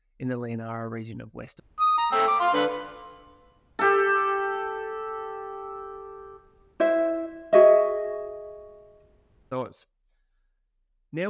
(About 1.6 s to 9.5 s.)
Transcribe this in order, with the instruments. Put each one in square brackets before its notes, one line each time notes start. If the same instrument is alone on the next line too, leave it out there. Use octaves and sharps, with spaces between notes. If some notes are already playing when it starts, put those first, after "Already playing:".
[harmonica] D#6
A#5
A3 G5 E6
D6
F5 C6
D3 B4
[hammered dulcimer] G4 A4
[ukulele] E4 C5 E5
F#4 G#4 D#5 E5